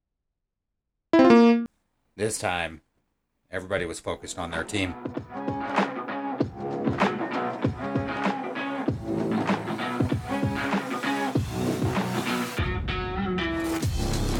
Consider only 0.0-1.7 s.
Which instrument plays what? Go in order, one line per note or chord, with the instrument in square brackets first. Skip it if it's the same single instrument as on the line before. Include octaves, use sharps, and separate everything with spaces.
[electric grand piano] E4
C4
F4
A#3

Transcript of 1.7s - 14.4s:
This time, everybody was focused on their team.